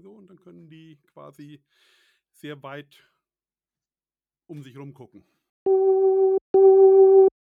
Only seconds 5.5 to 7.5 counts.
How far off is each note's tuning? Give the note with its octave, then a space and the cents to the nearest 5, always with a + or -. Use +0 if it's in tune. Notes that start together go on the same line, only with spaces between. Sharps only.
G4 -40
G4 -30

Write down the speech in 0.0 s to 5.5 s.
so und dann können die quasi sehr weit um sich rum gucken.